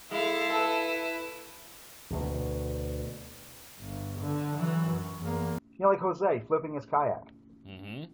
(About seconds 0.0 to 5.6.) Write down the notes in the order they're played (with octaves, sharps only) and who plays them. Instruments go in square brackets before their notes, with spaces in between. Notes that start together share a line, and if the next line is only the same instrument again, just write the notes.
[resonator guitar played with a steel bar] G#3 [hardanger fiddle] E4 [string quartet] A4 F5
[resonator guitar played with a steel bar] A4 [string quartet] B4
[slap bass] D2 B2
[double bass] G1
D3
E3 F#3
F#2
E2 A#3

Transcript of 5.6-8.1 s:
You know, like Jose flipping his kayak. Mm-hmm.